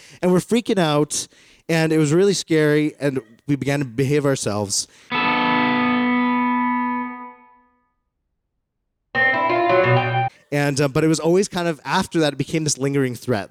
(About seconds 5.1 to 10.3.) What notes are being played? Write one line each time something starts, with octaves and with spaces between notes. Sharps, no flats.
B3 A4
C4
E4
F4
F#3
B2
G5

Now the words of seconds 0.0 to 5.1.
And we're freaking out. And it was really scary. And we began to behave ourselves.